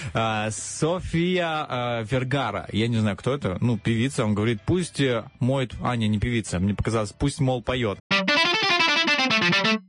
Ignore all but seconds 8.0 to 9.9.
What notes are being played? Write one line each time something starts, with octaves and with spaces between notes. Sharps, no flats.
G3
D4
E4
F4
A4
G4
F4
E4
D4
E4
D4
C4
A3
F3
G3
A3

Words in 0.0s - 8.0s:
а, София а, Вергара. Я не знаю, кто это. Ну, певица. Он говорит, пусть моет... А, не, не певица. Мне показалось, пусть, мол, поет.